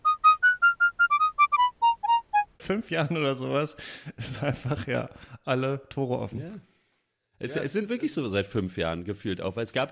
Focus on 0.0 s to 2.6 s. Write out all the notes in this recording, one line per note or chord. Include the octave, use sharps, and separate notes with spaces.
D#6
D#6
F#6
F6
F6
F6
D6
D#6
D6
D6
B5
A#5
G#5
A#5
G#5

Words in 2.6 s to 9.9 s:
fünf Jahren oder sowas ist einfach, ja, alle Tore offen. Ja. Es, es sind wirklich so seit fünf Jahren gefühlt auch, weil es gab